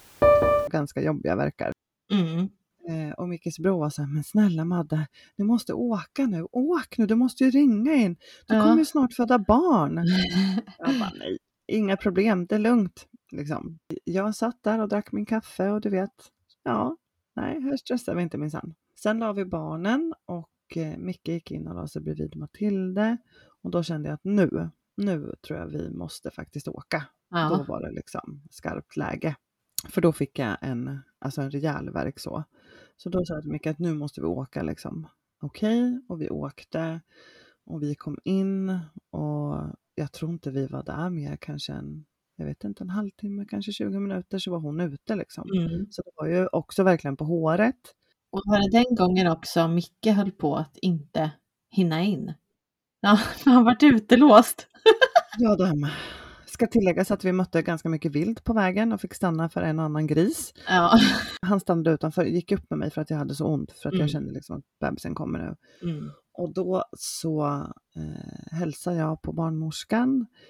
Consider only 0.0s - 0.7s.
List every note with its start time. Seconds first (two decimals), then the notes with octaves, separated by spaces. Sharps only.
0.22 D5
0.42 D5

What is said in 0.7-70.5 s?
ganska jobbiga verkar. Mm. Eh, och Mickes bror var så här, men snälla Madde, du måste åka nu, åk nu, du måste ju ringa in, du Ja. kommer ju snart föda barn. Jag bara, nej, inga problem, det är lugnt. Liksom. Jag satt där och drack min kaffe och du vet, ja, nej, här stressar vi inte minsann. Sen la vi barnen och eh, Micke gick in och la sig bredvid Matilde och då kände jag att nu, nu tror jag vi måste faktiskt åka. Då Ja. var det liksom skarpt läge. För då fick jag en, alltså en rejäl värk så. Så då sa jag till Micke att nu måste vi åka liksom. Okej, och vi åkte och vi kom in och jag tror inte vi var där mer kanske en, jag vet inte, en halvtimme, kanske 20 minuter så var hon ute liksom. Mm. Så det var ju också verkligen på håret. Och var det den gången också Micke höll på att inte hinna in? Ja, han vart utelåst. Ja, de ska tilläggas att vi mötte ganska mycket vilt på vägen och fick stanna för en och annan gris. Ja. Han stannade utanför, gick upp med mig för att jag hade så ont, för att Mm. jag kände liksom att bebisen kommer nu. Mm. Och då så eh, hälsar jag på barnmorskan